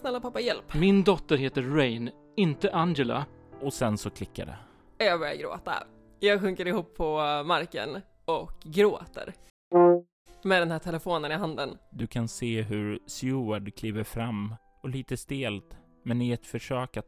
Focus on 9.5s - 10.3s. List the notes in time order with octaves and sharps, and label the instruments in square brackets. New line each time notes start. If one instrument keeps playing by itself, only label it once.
[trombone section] F3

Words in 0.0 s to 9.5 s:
Snälla pappa, hjälp. Min dotter heter Rain, inte Angela. Och sen så klickar det. Jag börjar gråta. Jag sjunker ihop på marken och gråter